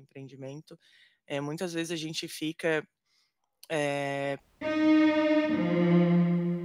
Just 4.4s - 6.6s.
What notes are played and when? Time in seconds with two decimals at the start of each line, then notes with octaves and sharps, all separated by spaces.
4.63 D#4
5.54 F3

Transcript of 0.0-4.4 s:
empreendimento. É, muitas vezes a gente fica é,